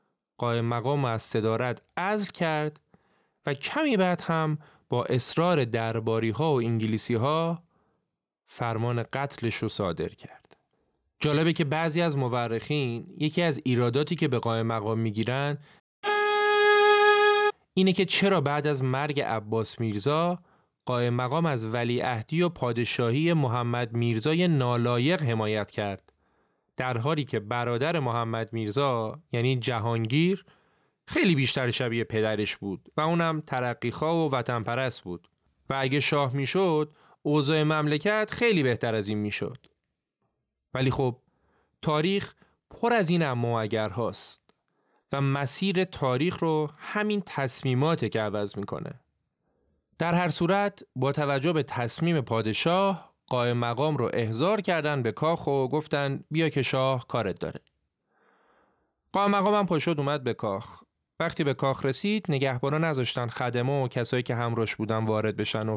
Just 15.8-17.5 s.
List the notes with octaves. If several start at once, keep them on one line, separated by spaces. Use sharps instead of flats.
G#4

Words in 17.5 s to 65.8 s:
اینه که چرا بعد از مرگ عباس میرزا قائم مقام از ولیعهدی و پادشاهی محمد میرزای نالایق حمایت کرد. در حالی که برادر محمد میرزا یعنی جهانگیر خیلی بیشتر شبیه پدرش بود و اونم ترقیخواه و وطن پرست بود. و اگه شاه می‌شد اوضاع مملکت خیلی بهتر از این می‌شد. ولی خب تاریخ پر از این اما اگر هاست و مسیر تاریخ رو همین تصمیمات که عوض می‌کنه. در هر صورت با توجه به تصمیم پادشاه قائم مقام رو احضار کردن به کاخ و گفتن بیا که شاه کارت داره. قائم مقام هم پاشد اومد به کاخ. وقتی به کاخ رسید نگهبانان نذاشتن خدمه و کسایی که همراش بودن وارد بشن و